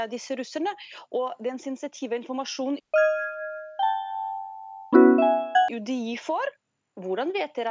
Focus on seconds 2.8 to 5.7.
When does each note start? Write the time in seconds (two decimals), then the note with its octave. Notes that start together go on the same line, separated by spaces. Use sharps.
2.94 D#5 F6 G#6
3.79 G5 A5
4.92 B3 C#4 E4 F#4 B4
5.18 E5 G#5
5.55 F#5 G#6